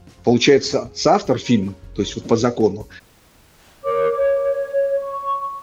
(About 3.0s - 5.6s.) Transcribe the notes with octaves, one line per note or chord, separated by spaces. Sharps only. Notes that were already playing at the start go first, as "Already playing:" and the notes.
A#4 C#5 D6
C#5
C#6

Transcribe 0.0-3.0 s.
получается, соавтор фильма, то есть вот по закону.